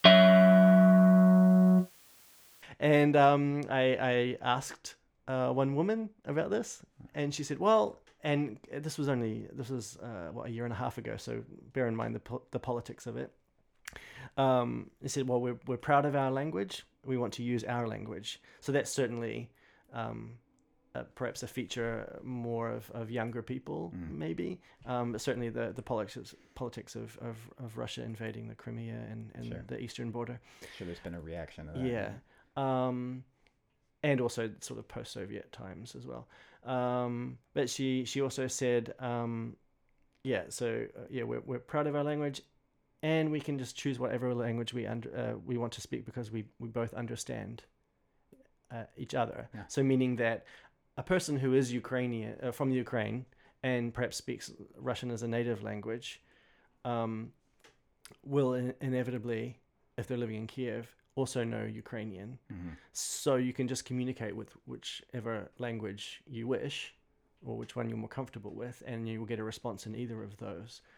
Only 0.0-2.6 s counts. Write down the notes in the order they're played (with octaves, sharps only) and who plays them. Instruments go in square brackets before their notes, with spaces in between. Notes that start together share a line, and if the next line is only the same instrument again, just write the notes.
[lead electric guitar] F#3 E5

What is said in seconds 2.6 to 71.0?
And um, I, I asked uh, one woman about this and she said well and this was only this was uh, what a year and a half ago so bear in mind the, po- the politics of it. Um, they said well we're, we're proud of our language. We want to use our language. So that's certainly um, uh, perhaps a feature more of, of younger people, maybe. Um, but certainly the, the politics politics of, of, of Russia invading the Crimea and, and Sure. the eastern border. Sure, there's been a reaction to that. Yeah. Um, and also sort of post Soviet times as well. Um, but she, she also said, um, yeah, so uh, yeah, we're, we're proud of our language and we can just choose whatever language we under, uh, we want to speak because we, we both understand uh, each other. Yeah. So meaning that a person who is Ukrainian uh, from the Ukraine and perhaps speaks Russian as a native language um, will in- inevitably, if they're living in Kiev, also know Ukrainian. Mm-hmm. So you can just communicate with whichever language you wish, or which one you're more comfortable with, and you will get a response in either of those.